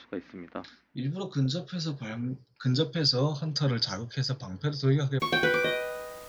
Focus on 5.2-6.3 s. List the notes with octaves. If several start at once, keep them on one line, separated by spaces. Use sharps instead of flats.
C#6
G5
B4
D6
D#5